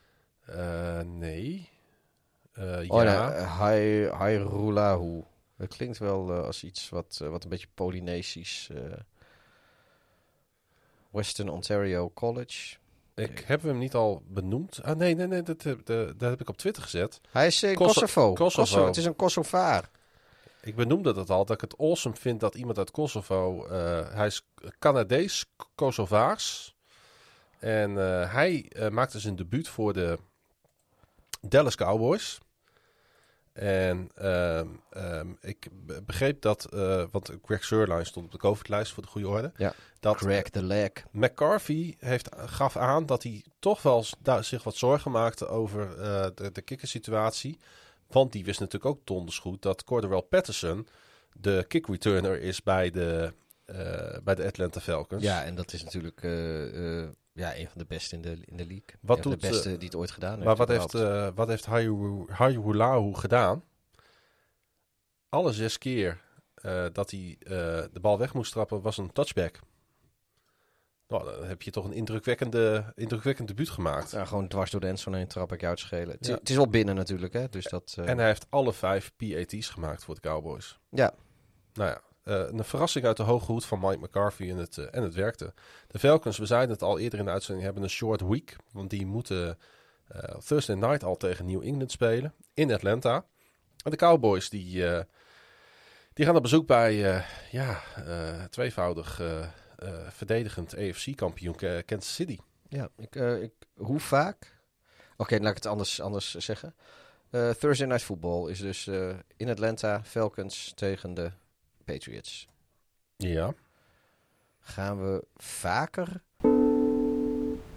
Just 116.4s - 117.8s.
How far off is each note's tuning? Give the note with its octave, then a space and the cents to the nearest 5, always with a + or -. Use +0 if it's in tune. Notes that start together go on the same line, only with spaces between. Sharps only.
B3 +40 D4 +5 A4 +0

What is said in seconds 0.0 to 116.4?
Eh, nee. Eh, Oh ja. nee, Hai- Hairulahu. Dat klinkt wel als iets wat, wat een beetje Polynesisch. Western Ontario College. Ik heb hem niet al benoemd. Ah, nee, nee, nee. Dat, dat heb ik op Twitter gezet. Hij is in Koso- Kosovo. Kosovo. Kosovo. Het is een Kosovaar. Ik benoemde dat al, dat ik het awesome vind dat iemand uit Kosovo... eh, hij is Canadees, Kosovaars. En eh, hij eh, maakte zijn debuut voor de Dallas Cowboys. En ehm, ehm, ik be- begreep dat, want Greg Sörlein stond op de COVID-lijst voor de goede orde. Ja, dat Greg the leg. McCarthy heeft, gaf aan dat hij toch wel zich wat zorgen maakte over de, de kickersituatie. Want die wist natuurlijk ook donders goed dat Cordarrelle Patterson de kick returner is bij de, eh, bij de Atlanta Falcons. Ja, en dat is natuurlijk eh, eh, ja, een van de beste in de, in de league. Wat Een doet, de beste die het ooit gedaan heeft. maar wat heeft, überhaupt. wat heeft gedaan? Alle zes keer dat hij de bal weg moest trappen, was een touchback. Nou, dan heb je toch een indrukwekkende, indrukwekkend debuut gemaakt. ja, gewoon dwars door de endzone heen trap ik uit schelen. Het, Ja. het is wel binnen natuurlijk, hè? Dus dat. eh, En hij heeft alle vijf PAT's gemaakt voor de Cowboys. ja, Nou ja, eh, een verrassing uit de hoge hoed van Mike McCarthy en het, eh, en het werkte. De Falcons, we zeiden het al eerder in de uitzending, hebben een short week. Want die moeten Thursday night al tegen New England spelen in Atlanta. En de Cowboys die, die gaan op bezoek bij ja, tweevoudig verdedigend AFC-kampioen Kansas City. ja ik, eh, ik, hoe vaak? Oké, laat ik het anders, anders zeggen. Eh, Thursday Night Football is dus eh, in Atlanta Falcons tegen de Patriots. Ja. Gaan we vaker